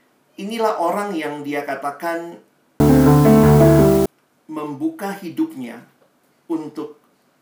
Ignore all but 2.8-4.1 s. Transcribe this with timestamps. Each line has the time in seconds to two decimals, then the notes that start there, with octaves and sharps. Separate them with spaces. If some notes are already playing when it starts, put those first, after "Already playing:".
Already playing: D2 D3 A3
2.88 C4
3.06 D3
3.25 A3
3.43 D2
3.60 E4
3.79 G3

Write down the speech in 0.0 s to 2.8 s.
Inilah orang yang dia katakan